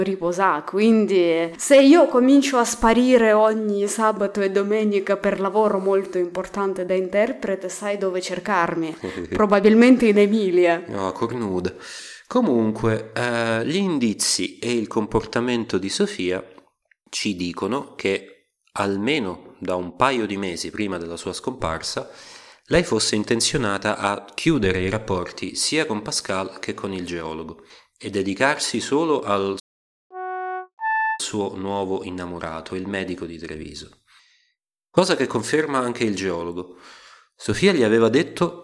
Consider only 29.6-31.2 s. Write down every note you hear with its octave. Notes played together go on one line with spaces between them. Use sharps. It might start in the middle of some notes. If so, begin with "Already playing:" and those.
F#4
A5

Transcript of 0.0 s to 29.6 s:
riposare, quindi se io comincio a sparire ogni sabato e domenica per lavoro molto importante da interprete sai dove cercarmi, probabilmente in Emilia. No, oh, cornuda. Comunque, eh, gli indizi e il comportamento di Sofia ci dicono che almeno da un paio di mesi prima della sua scomparsa lei fosse intenzionata a chiudere i rapporti sia con Pascal che con il geologo e dedicarsi solo al